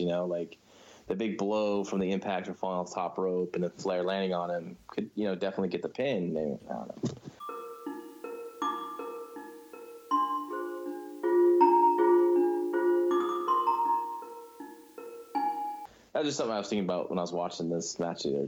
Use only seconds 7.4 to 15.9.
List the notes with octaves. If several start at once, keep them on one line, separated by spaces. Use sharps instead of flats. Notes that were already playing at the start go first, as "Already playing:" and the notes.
Already playing: D6
A#4
D#4
A#4
D#4 D6
A#4
D#4
A#4
D4 C6
F4 G#4 C5
D4
F4 G#4 C5
D4 A#5
F4 G#4 C5
D4
F4 G#4 C5
D#4 D6
D#6
D6
A#4 C6
A#5
D#4
A#4
D#4
A#4
D#4 G#5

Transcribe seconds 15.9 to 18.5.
That's just something I was thinking about when I was watching this match the other